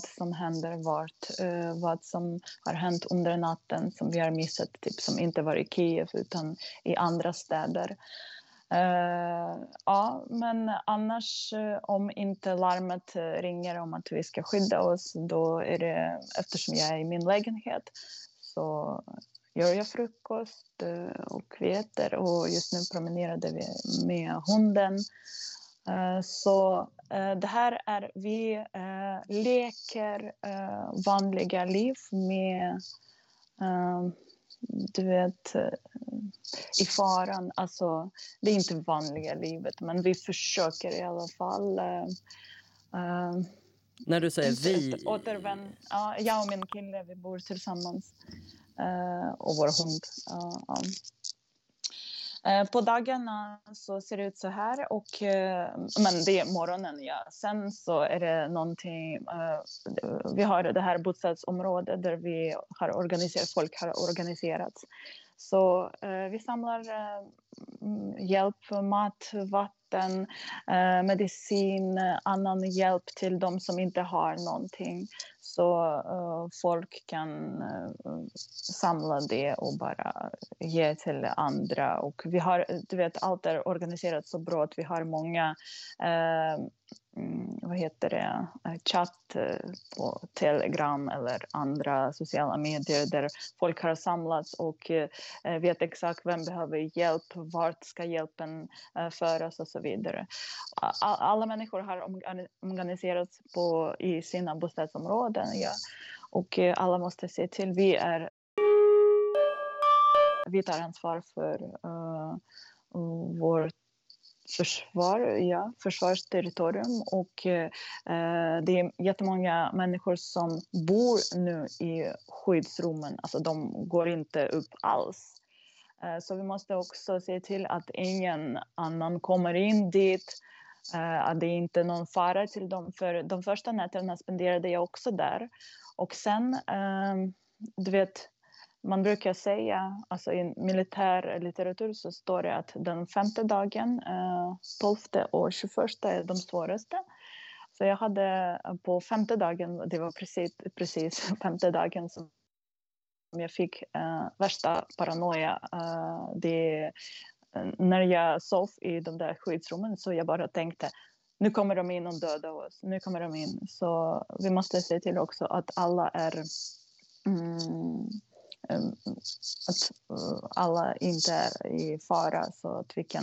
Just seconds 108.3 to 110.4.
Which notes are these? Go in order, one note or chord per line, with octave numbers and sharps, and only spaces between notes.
G#4
D5
D6
D5